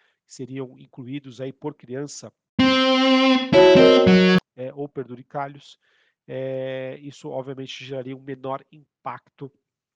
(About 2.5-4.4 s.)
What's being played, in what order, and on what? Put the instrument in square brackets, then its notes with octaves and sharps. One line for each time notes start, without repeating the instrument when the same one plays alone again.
[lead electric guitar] C4
[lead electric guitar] E4 [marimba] F#4 C#5 A5
[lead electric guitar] C4 [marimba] A#4 D#5
[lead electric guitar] F#3